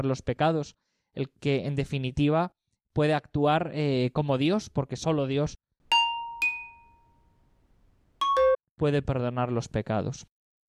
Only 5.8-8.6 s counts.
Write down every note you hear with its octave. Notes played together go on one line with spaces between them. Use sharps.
A#5
D#7
C#6
C5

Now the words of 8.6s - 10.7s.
puede perdonar los pecados.